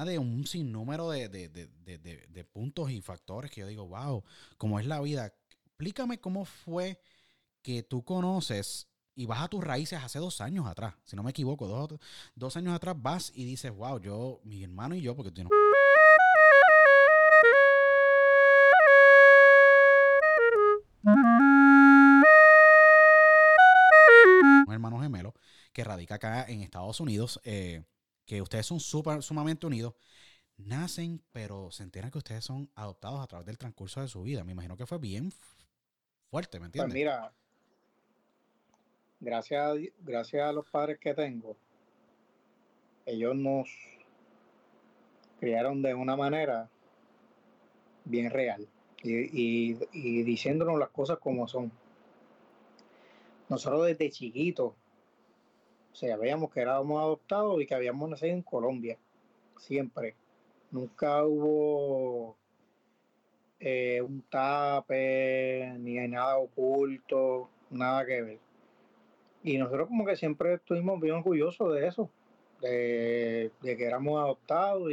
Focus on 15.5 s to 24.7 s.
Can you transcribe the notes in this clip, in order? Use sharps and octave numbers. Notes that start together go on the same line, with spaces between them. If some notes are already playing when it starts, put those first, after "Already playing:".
G#4
C#5
D#5
F#5
D#5
C#5
F#5
D#5
C#5
D#5
D#5
A#4
C#5
F#5
D#5
C#5
D#5
A#4
A#4
G#4
G#3
C#4
A#3
C#4
D#5
F#5
F#5
D#5
A#4
F#4
C#4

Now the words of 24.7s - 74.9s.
un hermano gemelo que radica acá en Estados Unidos, eh, que ustedes son super, sumamente unidos, nacen, pero se enteran que ustedes son adoptados a través del transcurso de su vida. Me imagino que fue bien fuerte, ¿me Pues entiendes? mira, gracias a, gracias a los padres que tengo, ellos nos criaron de una manera bien real y, y- diciéndonos las cosas como son. Nosotros desde chiquitos sabíamos que éramos adoptados y que habíamos nacido en Colombia, siempre. Nunca hubo eh, un tape, ni hay nada oculto, nada que ver. Y nosotros como que siempre estuvimos bien orgullosos de eso, de que éramos adoptados